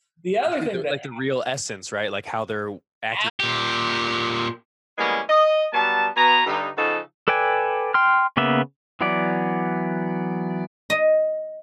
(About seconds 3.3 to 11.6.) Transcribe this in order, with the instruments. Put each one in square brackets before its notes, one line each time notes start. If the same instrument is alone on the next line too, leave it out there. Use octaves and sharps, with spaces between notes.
[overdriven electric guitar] A#2 G4
[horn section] E3 G3 G#3 A#3 B3 C#4
D#5
F#3 G3 B3 A5
B2 B3 G#5 A#5
G2 D3 D#4
C#3 F3 D#4 A4 F#5
[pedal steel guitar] A4 B4 D5 G5 G#5
G5 C6 F6
C#3 A#3 B3 E5
E3 F#3 B3 D5
[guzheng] D#5